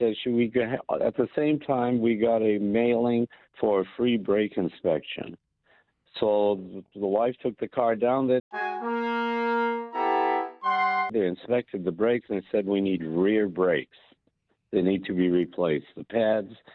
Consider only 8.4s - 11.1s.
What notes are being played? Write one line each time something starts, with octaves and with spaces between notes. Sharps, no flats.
G#3 F#4 G#5
A#3
B3 E4 G4 A4 A#5
G3 F#5 C6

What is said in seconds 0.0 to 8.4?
Uh, she, we at the same time we got a mailing for a free brake inspection. So the wife took the car down there.